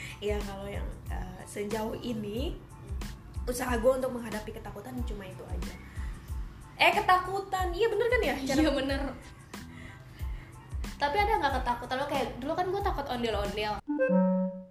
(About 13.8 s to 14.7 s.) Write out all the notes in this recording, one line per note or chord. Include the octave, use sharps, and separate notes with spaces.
D4
C5
F#3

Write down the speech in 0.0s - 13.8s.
Ya kalau yang eh, sejauh ini usaha gue untuk menghadapi ketakutan cuma itu aja. Eh ketakutan. Iya bener kan ya? Cara- iya bener. Tapi ada nggak ketakutan lo? Kayak dulu kan gue takut ondel-ondel.